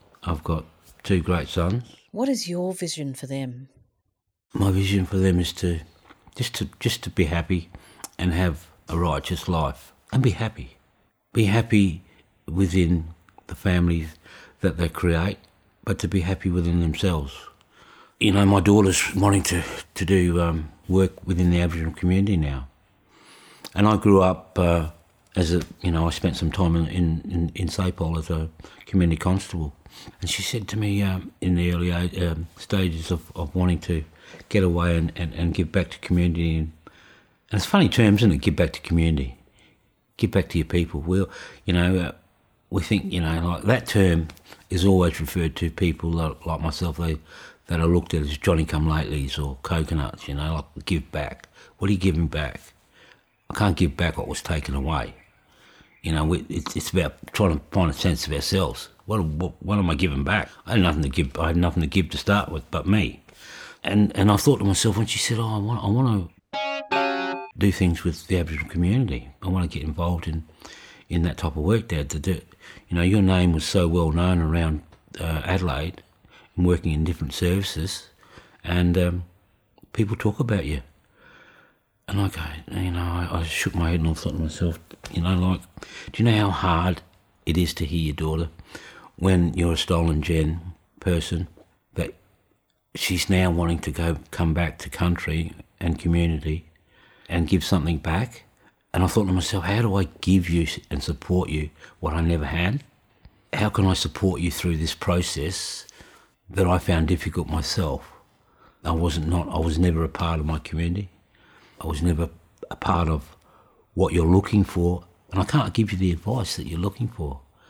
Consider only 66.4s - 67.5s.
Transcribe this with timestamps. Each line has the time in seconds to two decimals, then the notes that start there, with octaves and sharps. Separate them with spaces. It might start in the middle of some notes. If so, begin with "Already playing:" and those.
66.54 C#4 D#5 G#5
66.92 F#3 C#4 G4 F5 A5 D#7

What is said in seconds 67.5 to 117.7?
do things with the Aboriginal community. I want to get involved in in that type of work, Dad. To do, you know, your name was so well known around uh, Adelaide and working in different services, and um, people talk about you. And I go, you know, I, I, shook my head and I thought to myself, you know, like, do you know how hard it is to hear your daughter when you're a stolen gen person that she's now wanting to go come back to country and community and give something back? And I thought to myself, how do I give you and support you what I never had? how can I support you through this process that I found difficult myself? I wasn't not I was never a part of my community. I was never a part of what you're looking for, and I can't give you the advice that you're looking for.